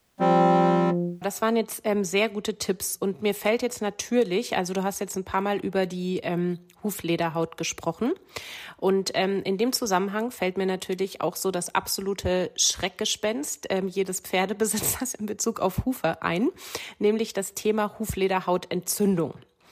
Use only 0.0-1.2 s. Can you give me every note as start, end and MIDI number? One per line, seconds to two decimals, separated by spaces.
0.20 1.12 53
0.20 0.90 55
0.20 0.90 60